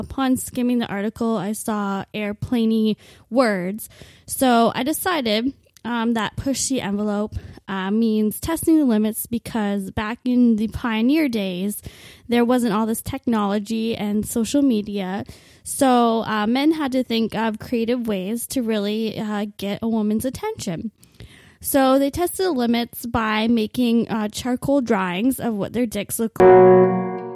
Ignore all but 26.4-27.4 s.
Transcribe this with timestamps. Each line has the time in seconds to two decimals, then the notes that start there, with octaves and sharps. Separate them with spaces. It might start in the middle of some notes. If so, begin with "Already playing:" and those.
Already playing: B2 F#3 A#3